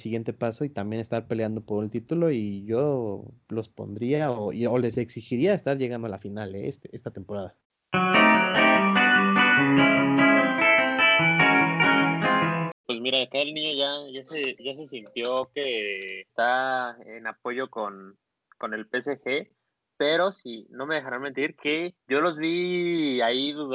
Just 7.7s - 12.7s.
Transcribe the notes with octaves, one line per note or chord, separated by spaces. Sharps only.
F#3
A3 C4 D#4 G4
F#3
A3 C4 D#4 G4
G3
B3 D4 F#4 B4
G3
B3 D4 F#4 B4
C#3
F3 G#3 C#4 E4
C#3
F3 G#3 C#4 E4
C4
E4 A4
C4
E4 A4
E3
G#3 C#4 F#4 A#4
E3
G#3 C#4 F#4 A#4
E3
G#3 C4 F4
E3